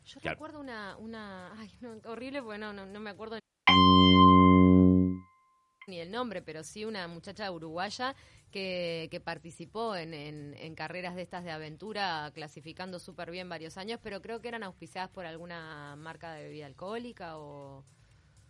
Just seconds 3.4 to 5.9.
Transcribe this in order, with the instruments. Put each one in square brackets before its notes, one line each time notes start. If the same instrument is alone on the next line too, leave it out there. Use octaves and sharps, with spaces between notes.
[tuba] F#2 [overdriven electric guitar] C6